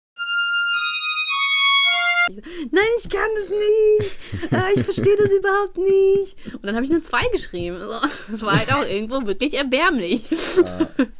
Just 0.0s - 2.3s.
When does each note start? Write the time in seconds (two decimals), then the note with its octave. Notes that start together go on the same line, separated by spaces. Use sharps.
0.18 F6
0.74 D#6
1.29 C#6
1.85 F5